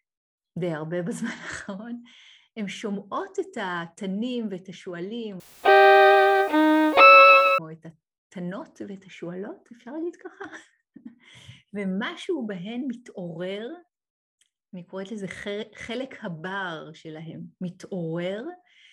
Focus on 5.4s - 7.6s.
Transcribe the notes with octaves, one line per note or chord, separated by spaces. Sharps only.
G4 D#5
D#4
C#5 E6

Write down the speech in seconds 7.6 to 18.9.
או את התנות ואת השועלות, אפשר להגיד ככה? ומשהו בהן מתעורר, אני קוראת לזה חלק הבר שלהם, מתעורר,